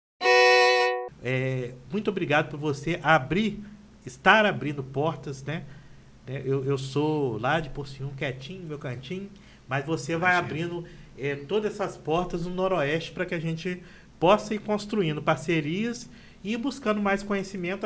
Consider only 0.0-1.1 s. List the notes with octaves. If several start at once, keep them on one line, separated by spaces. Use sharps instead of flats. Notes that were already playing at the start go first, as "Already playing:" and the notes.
F#4 B4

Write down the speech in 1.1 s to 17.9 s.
É, muito obrigado por você abrir, estar abrindo portas. Né? É, eu, eu sou lá de Porciúncula, quietinho, meu cantinho, mas você vai abrindo é, todas essas portas no Noroeste para que a gente possa ir construindo parcerias e buscando mais conhecimento